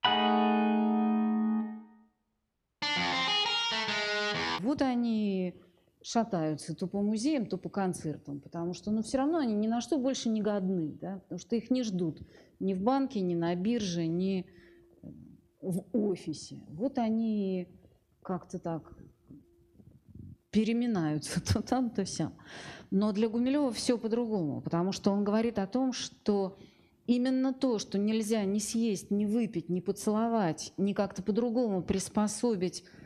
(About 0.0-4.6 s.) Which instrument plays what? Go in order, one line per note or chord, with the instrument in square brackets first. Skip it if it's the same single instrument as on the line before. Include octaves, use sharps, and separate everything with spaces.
[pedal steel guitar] A3 D#4 G#4 F#5 B5
[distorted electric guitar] D4
F2
C4
G#4
A#4
A3
G#3
E2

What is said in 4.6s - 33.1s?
Вот они шатаются то по музеям, то по концертам, потому что ну, все равно они ни на что больше не годны, да? потому что их не ждут ни в банке, ни на бирже, ни в офисе. Вот они как-то так переминаются то там, то сям. Но для Гумилева все по-другому, потому что он говорит о том, что именно то, что нельзя ни съесть, ни выпить, ни поцеловать, ни как-то по-другому приспособить